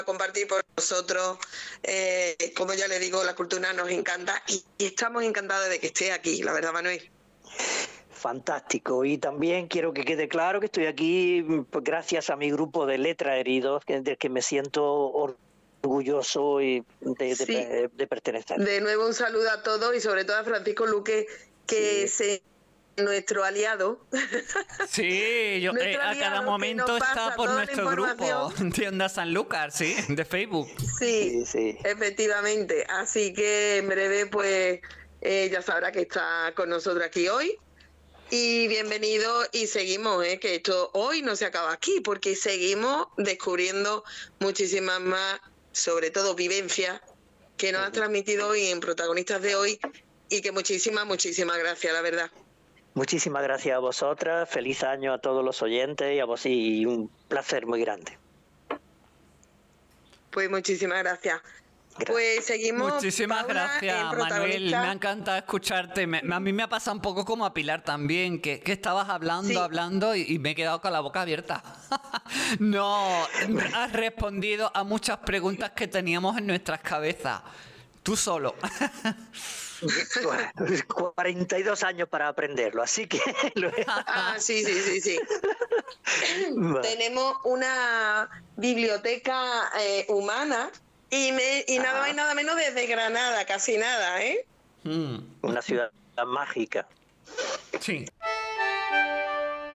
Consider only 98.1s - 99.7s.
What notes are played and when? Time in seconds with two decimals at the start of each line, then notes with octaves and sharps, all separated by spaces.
98.23 A4 E5
98.57 G4 A5
98.92 D4 G5
99.27 D5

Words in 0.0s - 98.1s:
a compartir por nosotros. Eh, como ya le digo, la cultura nos encanta y, estamos encantados de que esté aquí, la verdad, Manuel. Fantástico. Y también quiero que quede claro que estoy aquí pues, gracias a mi grupo de letra heridos, del que me siento orgulloso y de, pertenecer. De nuevo un saludo a todos y sobre todo a Francisco Luque, que se nuestro aliado. Sí, yo, eh, a cada momento está por nuestro grupo de Onda Sanlúcar, sí, de Facebook. Sí, sí, efectivamente. Así que en breve, pues eh, ya sabrá que está con nosotros aquí hoy. Y bienvenido y seguimos, eh, que esto hoy no se acaba aquí, porque seguimos descubriendo muchísimas más, sobre todo vivencias, que nos ha transmitido hoy en protagonistas de hoy y que muchísimas, muchísimas gracias, la verdad. Muchísimas gracias a vosotras, feliz año a todos los oyentes y a vos y un placer muy grande. Pues muchísimas gracias. Pues seguimos. Muchísimas gracias, Manuel. Me ha encantado escucharte. a mí me ha pasado un poco como a Pilar también, que, estabas hablando, hablando y, me he quedado con la boca abierta. no, has respondido a muchas preguntas que teníamos en nuestras cabezas. Tú solo. 42 años para aprenderlo, así que... ah, sí, sí, sí, sí. Tenemos una biblioteca eh, humana Y, me, y nada más y nada menos desde Granada, casi nada, ¿eh? Mm. Una ciudad mágica. Sí.